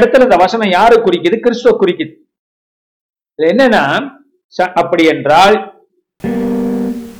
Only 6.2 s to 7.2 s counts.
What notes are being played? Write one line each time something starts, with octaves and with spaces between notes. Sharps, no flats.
G3 A#3 B3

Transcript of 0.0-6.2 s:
இடத்துல இந்த வசனம் யாரு குறிக்குது? கிறிஸ்துவ குறிக்குது. என்னன்னா ச- அப்படி என்றால்